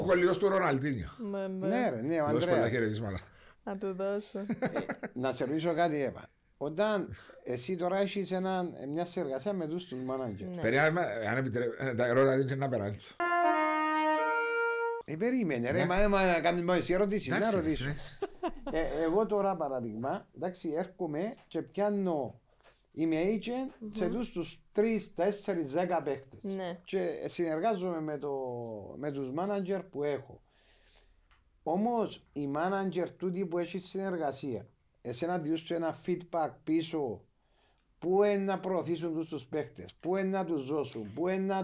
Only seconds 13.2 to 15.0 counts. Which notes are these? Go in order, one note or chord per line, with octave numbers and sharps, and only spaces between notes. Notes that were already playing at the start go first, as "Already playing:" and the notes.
Already playing: F4
D#4
A#4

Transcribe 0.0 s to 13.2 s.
Φουκολίος του Ροναλντίνιο. ναι, ναι. Ναι, ρε, ναι, ο Δώσ' πολλά Ανδρέας. χαιρετίσματα. Να του δώσω. Να σε ρωτήσω κάτι, Εύα. Όταν εσύ τώρα έχεις έναν- μια συνεργασία με τους τους μάνατζερ. Ναι. Περιμένουμε, αν επιτρέπετε, τα ερώτα δεν είναι να περάσω.